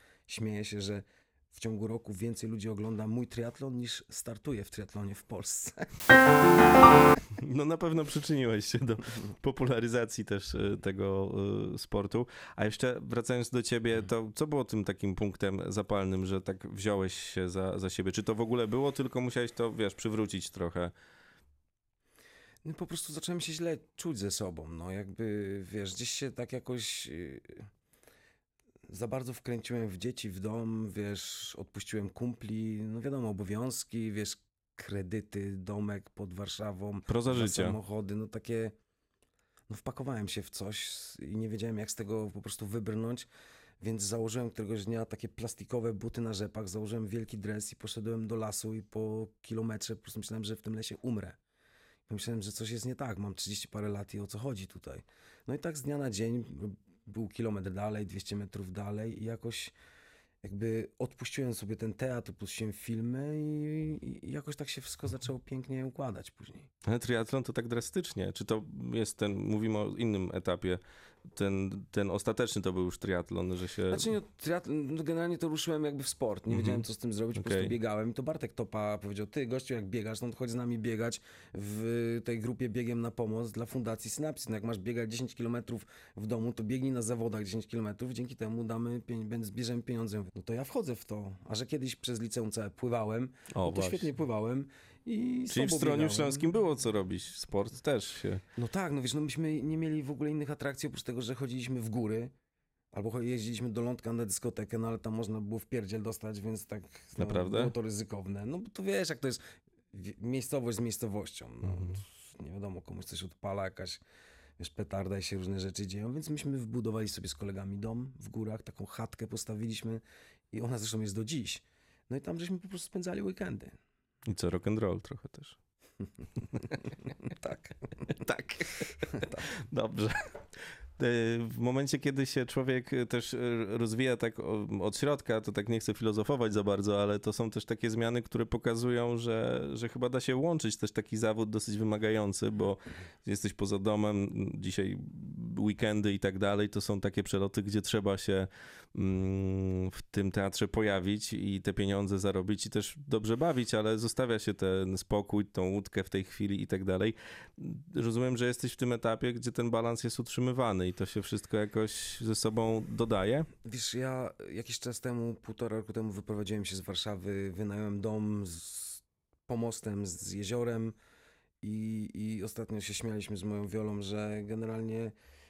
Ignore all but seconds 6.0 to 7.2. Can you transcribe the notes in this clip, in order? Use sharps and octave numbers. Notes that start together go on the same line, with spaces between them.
C4 G6 A#6
D3
F3
D2
C4
A#5 D6
D3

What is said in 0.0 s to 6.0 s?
Śmieję się, że w ciągu roku więcej ludzi ogląda mój triatlon niż startuje w triatlonie w Polsce.